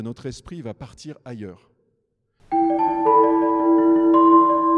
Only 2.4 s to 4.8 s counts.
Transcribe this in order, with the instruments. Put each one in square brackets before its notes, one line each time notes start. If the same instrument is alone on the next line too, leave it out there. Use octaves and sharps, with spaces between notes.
[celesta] E4 G5
D5
A5
E4
A4 B5
D5
D5
E4
E4
E4
D5 C6
E4
D5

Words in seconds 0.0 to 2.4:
notre esprit va partir ailleurs.